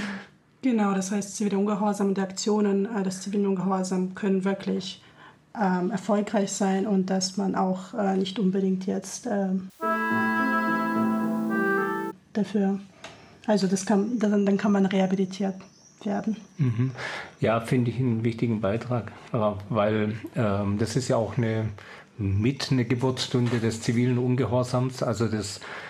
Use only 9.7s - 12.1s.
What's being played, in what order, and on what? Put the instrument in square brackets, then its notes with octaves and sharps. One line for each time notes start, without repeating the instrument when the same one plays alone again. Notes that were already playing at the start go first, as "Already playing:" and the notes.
[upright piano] A3 [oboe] E4
[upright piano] A2
C4
E3
A2
E3
[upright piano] G3 [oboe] G4
[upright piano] E3 [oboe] A4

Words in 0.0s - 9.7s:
genau, das heißt, zivile Ungehorsam und die Aktionen äh, des zivilen Ungehorsam können wirklich ähm, erfolgreich sein und dass man auch äh, nicht unbedingt jetzt äh,